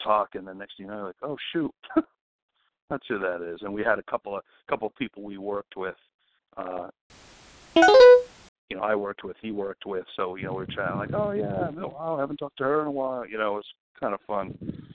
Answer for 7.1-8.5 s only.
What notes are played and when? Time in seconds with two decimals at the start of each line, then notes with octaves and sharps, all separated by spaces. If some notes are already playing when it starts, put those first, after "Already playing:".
7.76 E4
7.82 F#5
7.88 G#4
7.94 C5
8.00 B4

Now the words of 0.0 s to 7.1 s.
talk and the next thing you know you're like oh shoot, that's who that is. And we had a couple of couple of people we worked with. uh